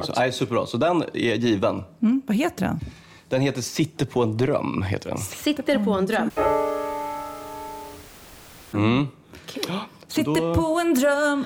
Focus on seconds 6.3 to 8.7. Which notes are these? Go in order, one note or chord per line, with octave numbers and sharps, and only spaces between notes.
D4 G#4 A4 D#5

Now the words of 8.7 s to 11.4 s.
Mm. Sitter då- på en dröm.